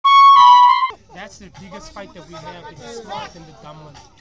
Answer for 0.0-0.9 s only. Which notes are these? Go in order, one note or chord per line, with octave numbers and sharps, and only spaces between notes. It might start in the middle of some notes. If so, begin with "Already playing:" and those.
C#6
B5
C6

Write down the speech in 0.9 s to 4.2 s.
That's the biggest fight that we have. It's the smart and the dumb one.